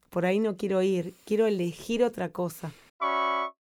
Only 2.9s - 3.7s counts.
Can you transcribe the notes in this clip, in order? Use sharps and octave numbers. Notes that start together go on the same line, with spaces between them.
C#4 F#4 D5 E5 B5 C#6